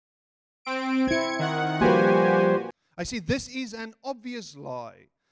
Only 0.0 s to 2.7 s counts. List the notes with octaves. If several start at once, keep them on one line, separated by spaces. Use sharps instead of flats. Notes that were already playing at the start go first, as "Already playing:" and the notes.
C4 D7
C4 E4 G#6 C#7
D#3 F#5
F3 G3 A#3 F#4 G4 B4 C5 G#5